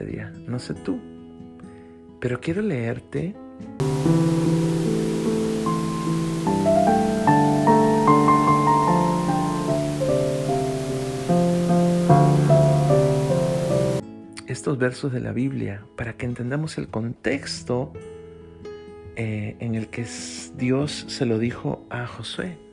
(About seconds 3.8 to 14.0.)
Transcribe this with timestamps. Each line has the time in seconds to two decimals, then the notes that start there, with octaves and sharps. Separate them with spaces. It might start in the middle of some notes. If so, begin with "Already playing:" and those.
Already playing: D2 C3
4.05 E3
4.46 E3
4.86 A3
5.25 A3
5.66 E3 C6
6.06 E3
6.46 G2 A5
6.66 E5
6.75 F5
6.87 A3 G5
7.27 D3 A5
7.67 A3 A#5
8.07 D3 C6
8.28 C6
8.47 D3 C6
8.67 A#5
8.87 F3 A5
9.28 D3 G5
9.68 D2 E5
10.00 C5
10.08 C3 D5
10.48 C3 F5
10.89 C3
11.29 F3
11.69 F3
12.09 D2 F5
12.49 D2 E5
12.90 C3 D5
13.30 F3 C5
13.70 C2 D5